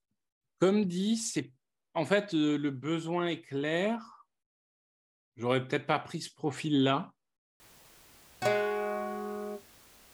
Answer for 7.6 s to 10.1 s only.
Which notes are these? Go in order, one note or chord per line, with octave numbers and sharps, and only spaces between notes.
G#3 F#4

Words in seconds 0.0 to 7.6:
comme dit, c'est en fait le besoin est clair. J'aurais peut-être pas pris ce profil-là,